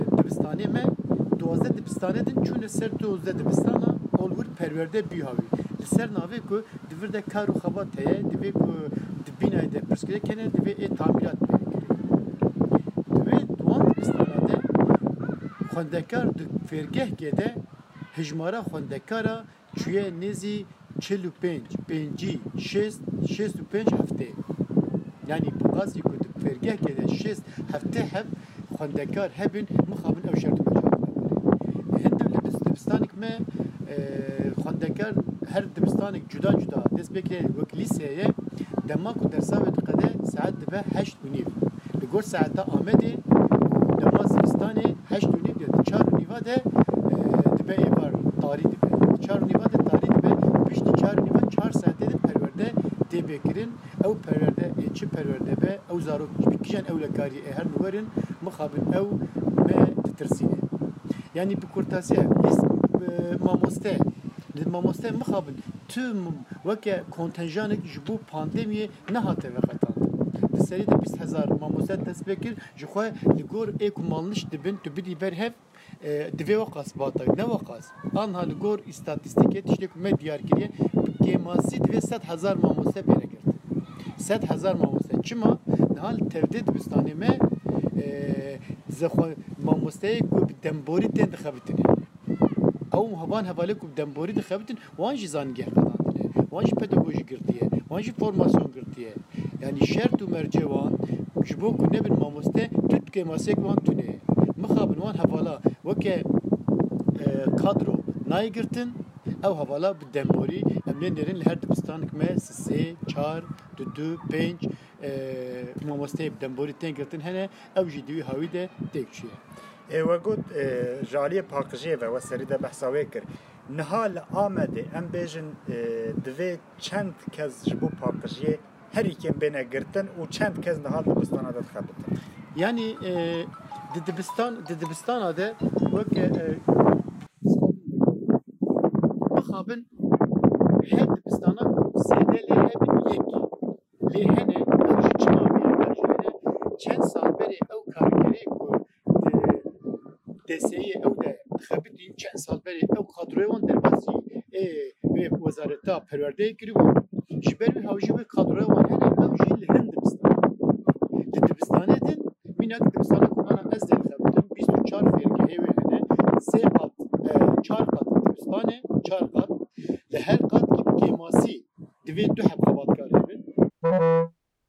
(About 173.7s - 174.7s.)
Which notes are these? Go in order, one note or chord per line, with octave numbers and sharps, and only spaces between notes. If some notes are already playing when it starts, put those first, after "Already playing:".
E3
F#3
E3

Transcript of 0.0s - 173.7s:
dibistanê me duwazde dibistanê din çûne ser duwazde dibistana olwir perwerde bî havî li ser navê ku divir de kar û xebat heye divê ku di bînayê de pirskire kene divê ê tamîrat bê divê duwan dibistana de xwendekar di fêrgehkê de hejmara xwendekara çûye nêzî çil û pênc pêncî şêst şêst û pênc heftê. Yani bazı ku di fêrgehkê de şêst heftê hev xwendekar hebin mixabin ew şert dibistanik me xwendekar her dibistanek cuda cuda dest pêkirê wek lîseyê dema ku dersa wê diqede saet dibe heşt û nîv. Li gor û dema zivistanê heşt û nîv de çar û nîva de dibe êvar tarî dibe. Çar û nîva de tarî dibe. Piştî çar nîva çar saetê de perwerde tê bêkirin ew perwerde ê çi perwerde be. Ew zarok kîjan ewlekarî ê her niwerin mixabin ew me ditirsîne yani bi kurtasiye biz mamoste mamoste mixabin tüm weke kontenjanek ji bo pandemiyê nehate veqetandin di serî de bîst hezar mamoste dest pê kir ji xwe li gor ê ku malniş dibin tu bidî ber hev divê weqas batay ne weqas anha li gor îstatîstîkê tiştê ku me diyar kiriye kêmasî divê sed hezar mamoste pêne girtin sed hezar mamoste çima niha li tevdê dibistanê me zexwe mamosteyê ku bi demborî tên dixebitine ew hevan hevalê ku bi demborî dixebitin. Wan jî zanîngeh qedandine wan jî pedagojî girtiye wan jî formasyon girtiye یعنی شرط و مرجع وان چې بو کو نبن ماموسته توت کې ماسک وان تونه. مخابن وان حوالا وکه کادرو نایګرتن او حوالا بدموري امنین درین لهر دبستان کمه سه چار دو دو پنج ماموسته بدموري تنګرتن هنه. او جدوی هاوی ده تکشیه و گوت جالی پاکجی و سری ده بحثاوی کرد نهال آمده ام بیجن دوی چند کس جبو پاکجی paqijiyê herîkên bêne girtin û çend kes niha dibistana de dixebitin yani di dibistan di dibistana de weke mixabin her dibistana ku zêde lê hebin yek. Lê hene ew ji çima hene çend sal berê ew kargerê ku deseyê ew de dixebitîn çend sal berê ew kadroya wan derbasî ê wê wezareta perwerdeyê ji ber wî hewjî kadroya wan hene ew jî li hin dibistan di dibistanê din mînak dibistana ku ana ez dê dixebitim bîst û çar fêrgehê wê hene sê qat çar qat dibistanê çar qat li her qat kêmasî divê du heb xebatkar hebin